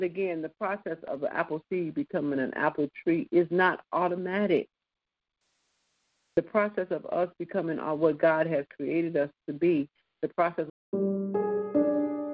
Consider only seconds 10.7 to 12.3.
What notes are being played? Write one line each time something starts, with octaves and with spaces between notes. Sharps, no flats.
G3
G#4
D4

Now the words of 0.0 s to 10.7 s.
again, the process of an apple seed becoming an apple tree is not automatic. The process of us becoming what God has created us to be, the process